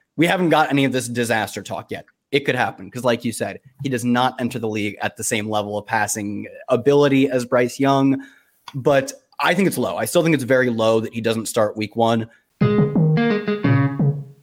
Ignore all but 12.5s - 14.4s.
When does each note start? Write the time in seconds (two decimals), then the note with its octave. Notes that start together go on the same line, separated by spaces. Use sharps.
12.61 A#2 G#3
12.78 C#3
12.95 D#3
13.17 A#3
13.30 G#3
13.48 G#3
13.64 A#2 C#3
13.99 C#3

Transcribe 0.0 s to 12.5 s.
we haven't got any of this disaster talk yet. It could happen because, like you said, he does not enter the league at the same level of passing ability as Bryce Young. But I think it's low. I still think it's very low that he doesn't start week one.